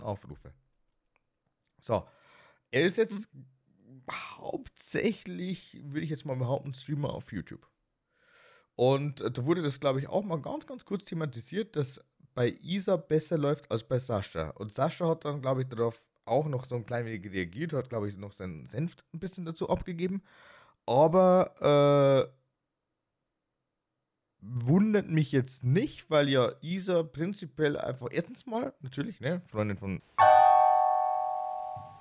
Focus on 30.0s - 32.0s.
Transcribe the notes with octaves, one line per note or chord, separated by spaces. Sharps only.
D#5 F#5 G5 A5 C#6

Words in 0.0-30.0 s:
Aufrufe. So, er ist jetzt hauptsächlich, würde ich jetzt mal behaupten, Streamer auf YouTube. Und äh, da wurde das, glaube ich, auch mal ganz, ganz kurz thematisiert, dass bei Isa besser läuft als bei Sascha. Und Sascha hat dann, glaube ich, darauf auch noch so ein klein wenig reagiert, hat, glaube ich, noch seinen Senf ein bisschen dazu abgegeben. Aber äh, wundert mich jetzt nicht, weil ja Isa prinzipiell einfach erstens mal, natürlich, ne, Freundin von